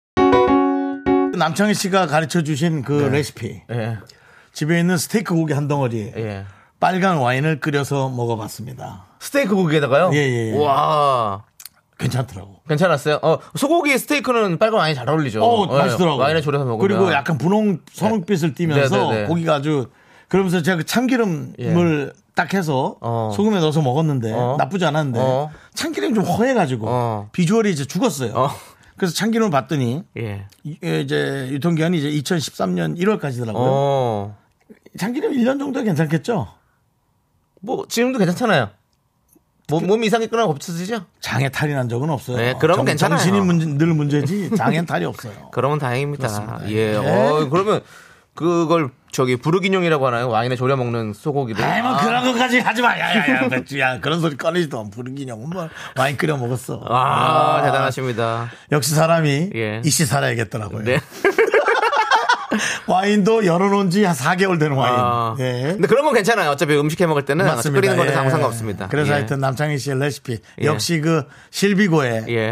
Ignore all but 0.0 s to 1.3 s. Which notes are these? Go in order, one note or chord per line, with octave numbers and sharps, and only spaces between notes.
C#4 F#4
F#4 B4
C#4 F#4
C#4 F#4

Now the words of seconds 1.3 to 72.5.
남창희 씨가 가르쳐 주신 그 레시피. 예, 집에 있는 스테이크 고기 한 덩어리에 예. 빨간 와인을 끓여서 먹어봤습니다. 스테이크 고기에다가요? 예, 예, 예. 와, 괜찮더라고. 괜찮았어요? 어, 소고기 스테이크는 빨간 와인이 잘 어울리죠. 어, 예, 맛있더라고. 와인에 졸여서 먹으면. 그리고 약간 분홍, 선홍빛을 띠면서 네, 네, 네. 고기가 아주 그러면서 제가 그 참기름을 딱 해서 어. 소금에 넣어서 먹었는데 어. 나쁘지 않았는데 어. 참기름이 좀 허해가지고 어. 비주얼이 이제 죽었어요. 어. 그래서 참기름을 봤더니 예. 이- 이제 유통기한이 이제 2013년 1월까지더라고요. 어. 참기름 1년 정도 괜찮겠죠? 뭐, 지금도 괜찮잖아요. 몸, 몸 이상했거나 없으시죠? 장에 탈이 난 적은 없어요. 네, 그러면 괜찮아요. 정신이 문제, 늘 문제지 장엔 탈이 없어요. 그러면 다행입니다. 그렇습니다. 예. 네. 어, 그러면 그걸 저기 부르기뇽이라고 하나요? 와인에 졸여 먹는 소고기를. 아이 뭐 그런 것까지 하지 마. 야야야, 맥주야 그런 소리 꺼내지도 않고 부르기냐고 뭐 와인 끓여 먹었어. 아, 대단하십니다. 역시 사람이 예. 이씨 살아야겠더라고요. 네. 와인도 열어놓은 지한 4개월 되는 와인. 아. 예. 근데 그런 건 괜찮아요. 어차피 음식 해 먹을 때는 끓이는 거는 아무 상관없습니다. 그래서 예. 하여튼 남창희 씨의 레시피 예. 역시 그 실비고의 예.